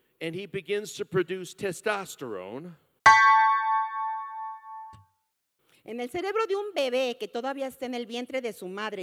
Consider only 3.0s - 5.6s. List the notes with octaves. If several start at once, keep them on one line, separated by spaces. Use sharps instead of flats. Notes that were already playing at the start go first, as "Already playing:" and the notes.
A5 C#6 G6 B6